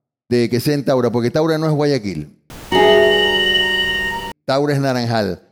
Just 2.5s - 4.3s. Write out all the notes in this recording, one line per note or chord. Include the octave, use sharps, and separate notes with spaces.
G2 F#4 G#4 E5 A5 A#5 F#7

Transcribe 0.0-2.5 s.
De que sea en Taura, porque Taura no es Guayaquil.